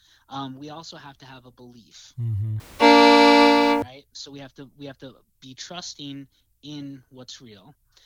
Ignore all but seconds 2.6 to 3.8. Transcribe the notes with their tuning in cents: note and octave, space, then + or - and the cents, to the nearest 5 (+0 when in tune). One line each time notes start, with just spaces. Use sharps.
A#3 +0 D4 -25